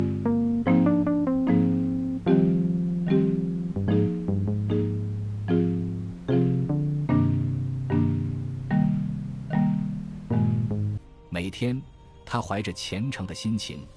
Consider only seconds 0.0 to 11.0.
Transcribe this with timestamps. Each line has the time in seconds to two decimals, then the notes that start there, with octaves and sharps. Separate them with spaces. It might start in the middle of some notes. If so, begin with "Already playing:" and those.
Already playing: G2 D3 G#3 C4 F4
0.26 A#3
0.66 G#2 F3 A#3 C4 D#4
0.86 D4
1.07 D4
1.27 C4
1.47 G#2 F3 A#3 D#4
2.26 D#3 F3 G3 C4 G4
3.07 D#3 G3 C4 G4
3.76 G2
3.88 G#2 F3 A#3 D#4 G#4
4.28 G2
4.48 G#2
4.69 F3 A#3 D#4 G#4
5.48 F3 C4 F4 G#4
6.28 C3 F3 C4 F4 G#4
6.69 D3
7.09 G2 C3 D#3 A#3 D4
7.90 G2 D#3 A#3 D4
8.71 D#3 G3 A#3
9.51 D#3 G3 A#3
10.31 G2 A#2 D#3 G#3
10.71 G#2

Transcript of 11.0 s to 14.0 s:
每天。他怀着虔诚的心情，